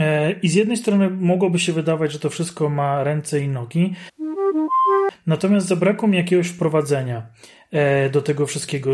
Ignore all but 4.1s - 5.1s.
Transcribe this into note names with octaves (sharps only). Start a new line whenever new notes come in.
D#4
G4
D#4
C6
G4